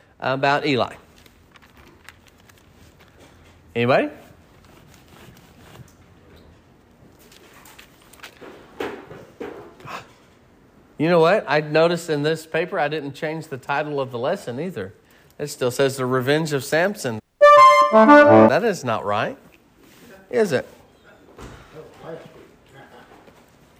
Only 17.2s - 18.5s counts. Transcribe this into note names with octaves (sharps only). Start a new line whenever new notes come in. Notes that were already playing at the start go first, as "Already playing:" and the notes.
D5
C6
A3
D4
A2